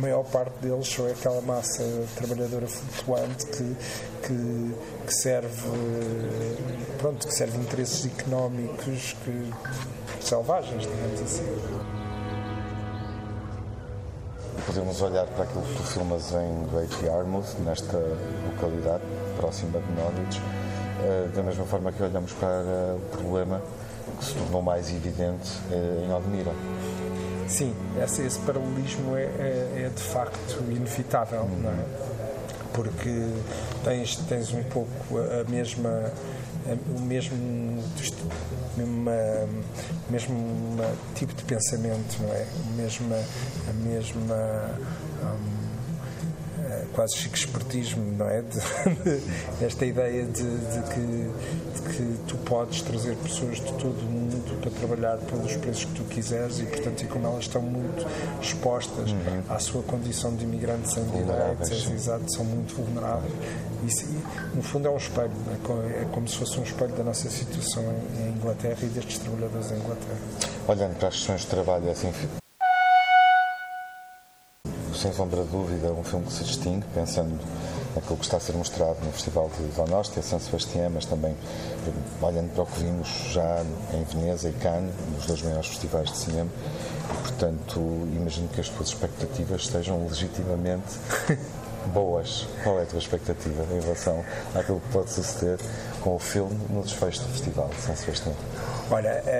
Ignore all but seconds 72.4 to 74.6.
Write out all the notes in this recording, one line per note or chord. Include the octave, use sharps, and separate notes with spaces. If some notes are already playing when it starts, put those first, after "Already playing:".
F#5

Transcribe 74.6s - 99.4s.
sem sombra de dúvida, um filme que se distingue, pensando naquilo que está a ser mostrado no Festival de Donosti, a São Sebastião, mas também olhando para o que vimos já em Veneza e Cannes, nos dois maiores festivais de cinema. E, portanto, imagino que as tuas expectativas estejam legitimamente boas. Qual é a tua expectativa em relação àquilo que pode suceder com o filme no desfecho do Festival de São Sebastião? Olha,